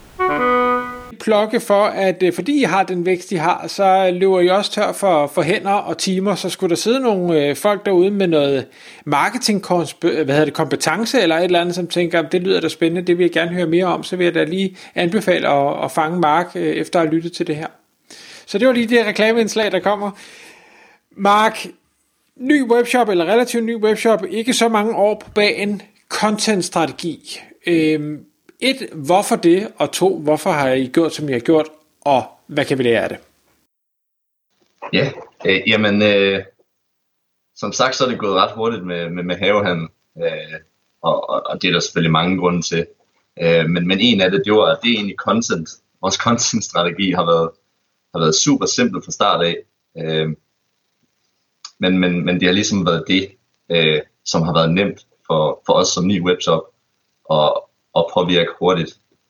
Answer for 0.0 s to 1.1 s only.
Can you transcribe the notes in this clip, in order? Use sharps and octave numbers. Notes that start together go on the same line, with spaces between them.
F#4
D3
B3